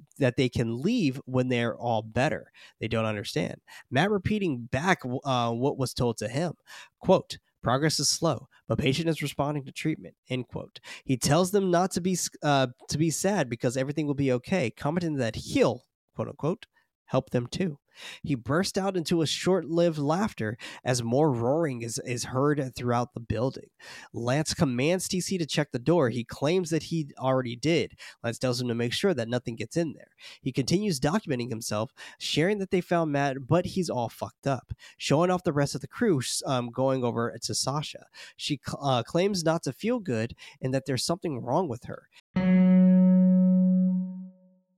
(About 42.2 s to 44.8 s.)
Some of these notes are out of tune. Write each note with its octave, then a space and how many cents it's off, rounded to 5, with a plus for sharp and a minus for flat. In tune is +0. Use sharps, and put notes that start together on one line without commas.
F#3 -5